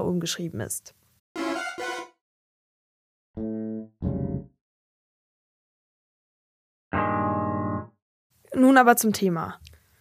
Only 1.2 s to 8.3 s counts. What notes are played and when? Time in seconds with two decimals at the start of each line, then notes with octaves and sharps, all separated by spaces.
1.36 C#4 E4 F4
1.55 F5 F#5 F6
1.78 F4 B4 F#5
3.37 A2
4.02 F1 B1 C#3 G3
6.93 G2 A#2 D#3 G#3